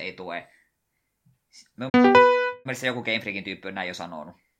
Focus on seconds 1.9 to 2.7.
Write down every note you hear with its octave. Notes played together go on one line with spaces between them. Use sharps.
B3
G4
B4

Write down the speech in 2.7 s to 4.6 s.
mielestä joku Game Freakin tyyppi on näin jo sanonut.